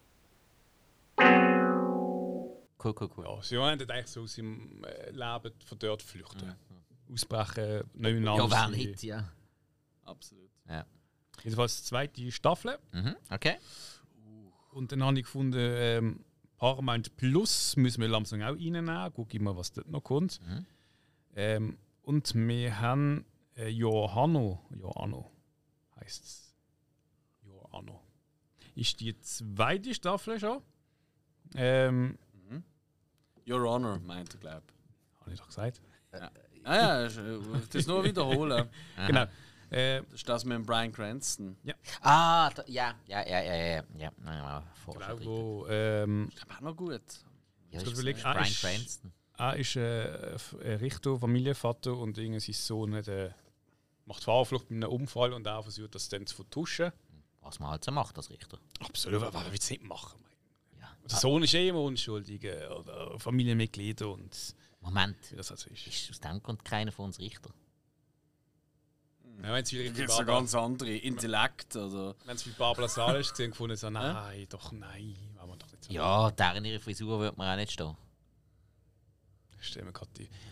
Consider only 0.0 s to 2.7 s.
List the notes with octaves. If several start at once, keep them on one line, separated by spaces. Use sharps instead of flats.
F#3 B3 C4 G#4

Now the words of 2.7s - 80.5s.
Cool, cool, cool. Ja, sie wollen eigentlich so aus ihrem äh, Leben von dort flüchten. Ausbrechen, neu Ja, anders wer sein. nicht, ja. Absolut. Ja. Jedenfalls die zweite Staffel. Mhm, okay. Und dann habe ich gefunden, ähm, Paramount Plus müssen wir langsam auch reinnehmen. Guck mal, was dort noch kommt. Ähm, und wir haben äh, Johanno. Johanno heisst es. Johanno. Ist die zweite Staffel schon. Ähm, Your Honor, meint er, glaube habe ich doch gesagt. ich. Ah ja, ist, äh, das nur wiederholen. Genau. Äh, Das ist das mit dem Brian Cranston. Ah, da, ja, ja, ja, ja, ja, ja. ja. ja genau wo, ähm, Ich glaube auch noch gut. Ja, Hast du ist überlegt, ist ah, ist- Cranston. er ist äh, ein Richter, Familienvater und irgendwie sein Sohn der macht Fahrerflucht mit einem Unfall und er versucht das dann zu vertuschen. Was man halt so macht als Richter. Absolut, was will es nicht machen? Ja. Der Sohn ist eh immer unschuldig äh, oder Familienmitglieder und Moment, wie das also ist. ist aus dem Grund keiner von uns Richter? Ja, wenn es wie es so Barbara, ganz andere. Intellekt oder. wenn's wie Barbara Salisch gesehen gefunden so, nein, doch nein, wollen wir doch nicht so. Ja, deren ihre Frisur wird man auch nicht stehen. Wir gerade die.